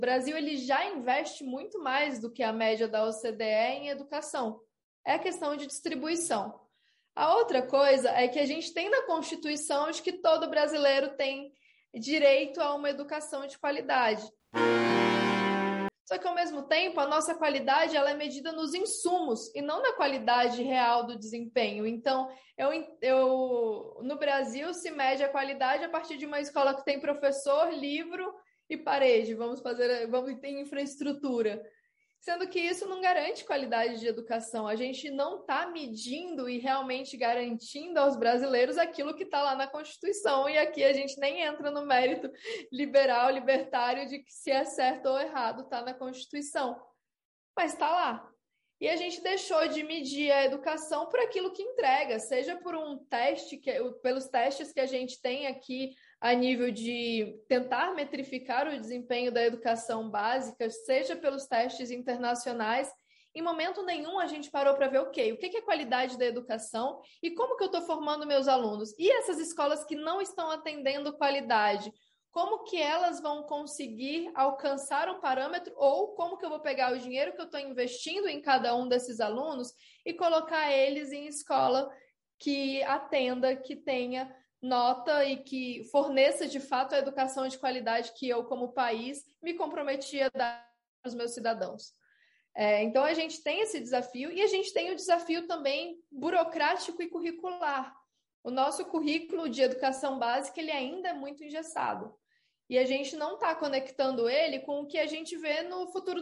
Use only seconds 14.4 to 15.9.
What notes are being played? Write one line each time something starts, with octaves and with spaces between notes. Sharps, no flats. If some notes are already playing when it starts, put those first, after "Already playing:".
A#2 C4 D#4 F4 F#4 A#4
G3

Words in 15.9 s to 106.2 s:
Só que ao mesmo tempo, a nossa qualidade ela é medida nos insumos e não na qualidade real do desempenho. Então, eu, eu no Brasil se mede a qualidade a partir de uma escola que tem professor, livro e parede. Vamos fazer, vamos ter infraestrutura sendo que isso não garante qualidade de educação. A gente não está medindo e realmente garantindo aos brasileiros aquilo que está lá na Constituição, e aqui a gente nem entra no mérito liberal, libertário de que se é certo ou errado está na Constituição. Mas está lá. E a gente deixou de medir a educação por aquilo que entrega, seja por um teste, que, pelos testes que a gente tem aqui a nível de tentar metrificar o desempenho da educação básica, seja pelos testes internacionais. Em momento nenhum a gente parou para ver, ok, o que é qualidade da educação e como que eu estou formando meus alunos? E essas escolas que não estão atendendo qualidade, como que elas vão conseguir alcançar um parâmetro ou como que eu vou pegar o dinheiro que eu estou investindo em cada um desses alunos e colocar eles em escola que atenda, que tenha nota e que forneça de fato a educação de qualidade que eu, como país, me comprometi a dar para os meus cidadãos. É, então, a gente tem esse desafio e a gente tem o desafio também burocrático e curricular. O nosso currículo de educação básica ele ainda é muito engessado. e a gente não está conectando ele com o que a gente vê no futuro